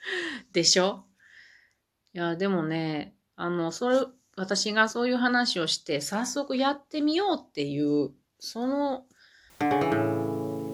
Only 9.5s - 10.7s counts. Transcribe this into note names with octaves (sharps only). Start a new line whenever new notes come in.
D3
C#3
E3
A2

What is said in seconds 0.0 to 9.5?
でしょ？いや、でもね、あの、それ、私がそういう話をして、早速やってみようっていう、その